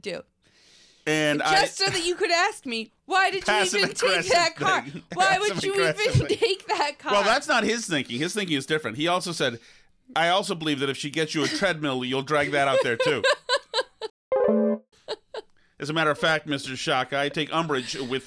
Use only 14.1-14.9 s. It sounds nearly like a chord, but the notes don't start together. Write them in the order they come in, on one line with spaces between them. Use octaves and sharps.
C5 G#4 B4 D5 A3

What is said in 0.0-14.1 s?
do. And Just I, so that you could ask me, why did you even take that car? thing. Why would you even thing. take that car? well, that's not his thinking. His thinking is different. He also said, I also believe that if she gets you a treadmill, you'll drag that out there too.